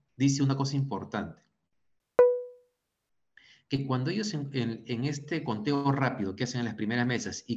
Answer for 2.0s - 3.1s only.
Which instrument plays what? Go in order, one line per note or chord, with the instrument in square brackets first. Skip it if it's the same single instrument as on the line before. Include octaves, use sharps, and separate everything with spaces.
[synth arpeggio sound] B4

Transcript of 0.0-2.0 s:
dice una cosa importante,